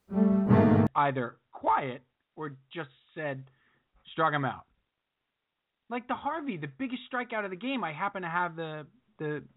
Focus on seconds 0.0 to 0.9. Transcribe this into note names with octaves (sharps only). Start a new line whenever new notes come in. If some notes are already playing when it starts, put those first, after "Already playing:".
G3 A3
G#2 B2 D#3 A3 A#3